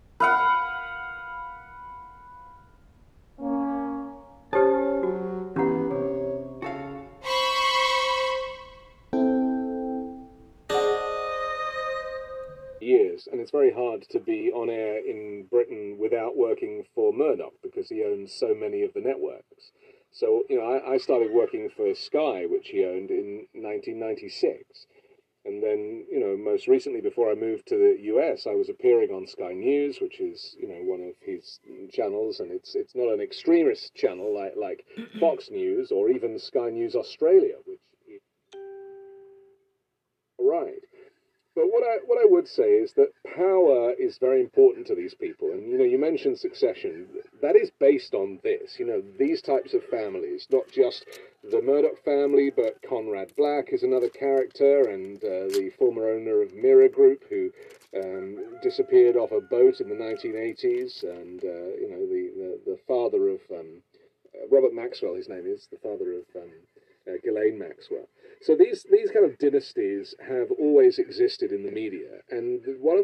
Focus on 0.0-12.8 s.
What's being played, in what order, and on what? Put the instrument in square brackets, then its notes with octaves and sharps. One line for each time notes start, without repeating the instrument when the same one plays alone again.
[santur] B4 F5 F#5
[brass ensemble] A#3 C#4
[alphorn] C#4 [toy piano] G4 A4 [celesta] C5 C#5 F6 [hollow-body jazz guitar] A5
[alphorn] F#3 [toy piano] F#4
[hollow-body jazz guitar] E3 [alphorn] B3 [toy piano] C#4 F#5 [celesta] G4 A#5
[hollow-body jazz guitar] C3 [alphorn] C#5
[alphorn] C#3 [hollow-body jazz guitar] F#4 A4 F5
[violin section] C5 B5 C#6
[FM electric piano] C4 E4 A4 G5
[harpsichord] D4 [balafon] G#4 F#5 [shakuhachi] C5 [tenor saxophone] D#5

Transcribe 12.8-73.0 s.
years, and it's very hard to be on air in Britain without working for Murdoch because he owns so many of the networks. So, you know, I, I started working for Sky, which he owned in 1996. And then, you know, most recently, before I moved to the US, I was appearing on Sky News, which is, you know, one of his channels, and it's it's not an extremist channel like like Fox News or even Sky News Australia, which. But what I what I would say is that power is very important to these people, and you know you mentioned succession. That is based on this. You know these types of families, not just the Murdoch family, but Conrad Black is another character, and uh, the former owner of Mirror Group, who um, disappeared off a boat in the 1980s, and uh, you know the, the, the father of um, uh, Robert Maxwell, his name is the father of um, uh, Ghislaine Maxwell. So these these kind of dynasties have always existed in the media, and one of